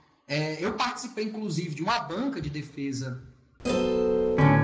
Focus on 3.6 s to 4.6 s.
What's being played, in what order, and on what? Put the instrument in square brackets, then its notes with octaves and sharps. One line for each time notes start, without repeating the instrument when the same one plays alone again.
[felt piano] F#3 B3 [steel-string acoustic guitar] A4 C5 D#5
[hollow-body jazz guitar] A2 D3 [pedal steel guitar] C#4